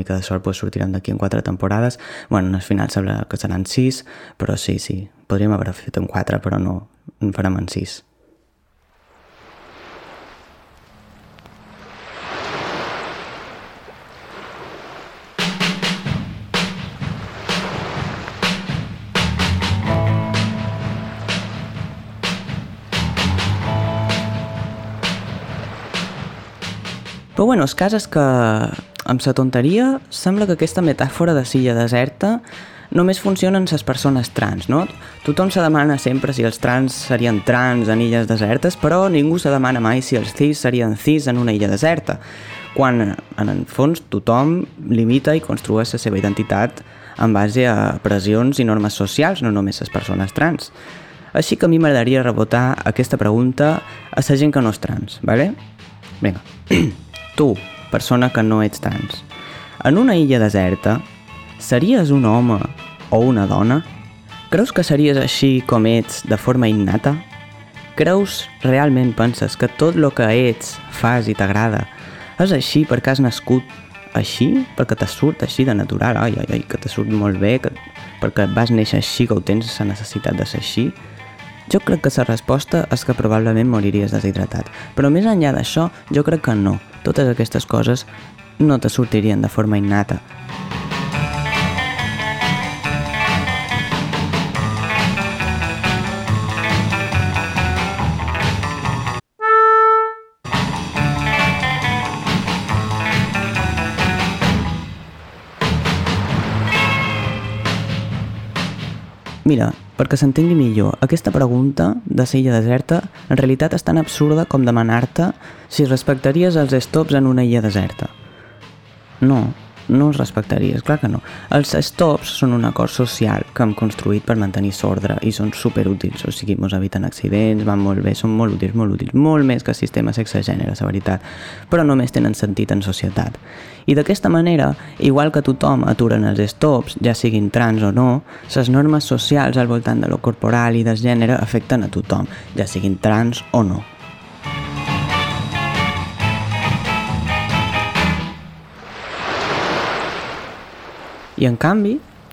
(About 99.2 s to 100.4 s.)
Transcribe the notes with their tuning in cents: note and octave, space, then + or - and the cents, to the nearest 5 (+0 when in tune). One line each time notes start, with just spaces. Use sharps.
A4 +10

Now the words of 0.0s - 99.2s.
mica de sort pues, sortiran d'aquí en quatre temporades. Bueno, al final sembla que seran sis, però sí, sí, podríem haver fet en quatre, però no, en farem en sis. Però bueno, el cas és que amb sa tonteria sembla que aquesta metàfora de silla deserta només funcionen les persones trans, no? Tothom se demana sempre si els trans serien trans en illes desertes, però ningú se demana mai si els cis serien cis en una illa deserta, quan en el fons tothom limita i construeix la seva identitat en base a pressions i normes socials, no només les persones trans. Així que a mi m'agradaria rebotar aquesta pregunta a la gent que no és trans, ¿vale? Vinga, tu, persona que no ets trans, en una illa deserta, series un home o una dona? Creus que series així com ets de forma innata? Creus, realment penses que tot el que ets, fas i t'agrada és així perquè has nascut així? Perquè te surt així de natural? Ai, ai, ai, que te surt molt bé, que, perquè vas néixer així, que ho tens la necessitat de ser així? Jo crec que la resposta és que probablement moriries deshidratat. Però més enllà d'això, jo crec que no. Totes aquestes coses no te sortirien de forma innata.